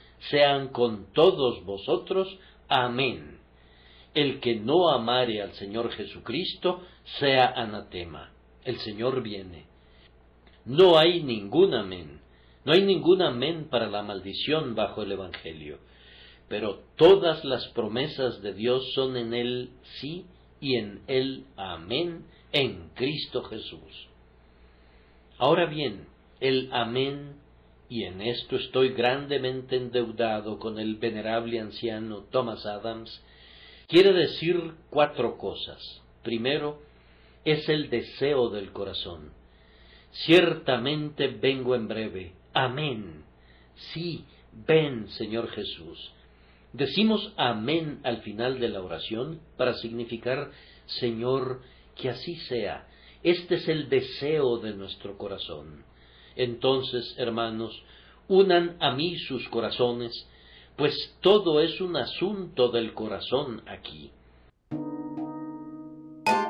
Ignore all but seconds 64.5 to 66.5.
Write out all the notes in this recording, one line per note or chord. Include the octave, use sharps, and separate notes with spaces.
D3 B3 D#4
D#4
G#3 F4 G4 A5